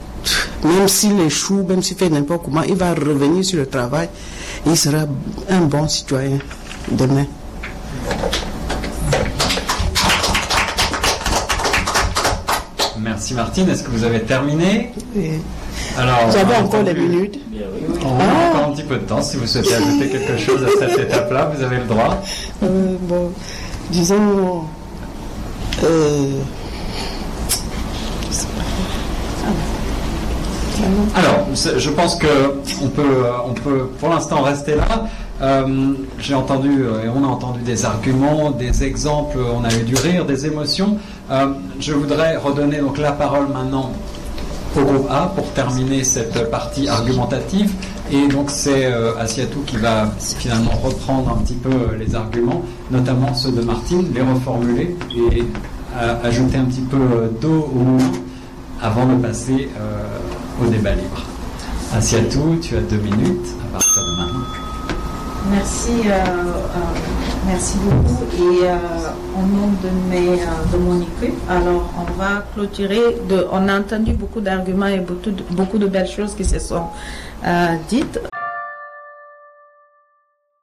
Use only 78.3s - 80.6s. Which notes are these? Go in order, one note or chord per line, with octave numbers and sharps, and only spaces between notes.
D5 F5 F#5 D6 A6